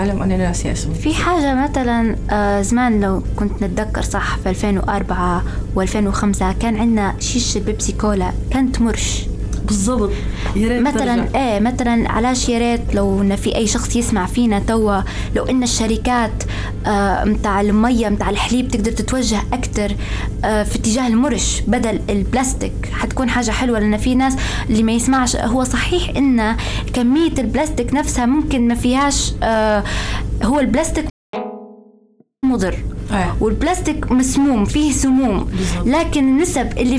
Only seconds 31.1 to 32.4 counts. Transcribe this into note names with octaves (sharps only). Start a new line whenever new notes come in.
G#3 A3 B3